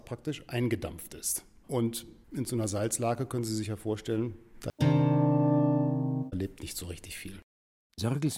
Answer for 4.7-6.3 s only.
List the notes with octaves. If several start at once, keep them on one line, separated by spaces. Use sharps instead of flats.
C3 D#3 D4